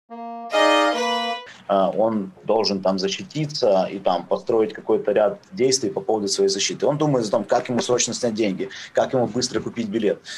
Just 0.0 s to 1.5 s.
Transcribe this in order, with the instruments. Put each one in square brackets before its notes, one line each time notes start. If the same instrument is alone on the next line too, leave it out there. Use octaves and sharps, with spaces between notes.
[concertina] A#3
[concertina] D#4 G#4 D5 F5 [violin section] D#5
[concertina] A#3 [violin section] B4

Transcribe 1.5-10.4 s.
он должен там защититься и там построить какой-то ряд действий по поводу своей защиты. Он думает о том, как ему срочно снять деньги, как ему быстро купить билет.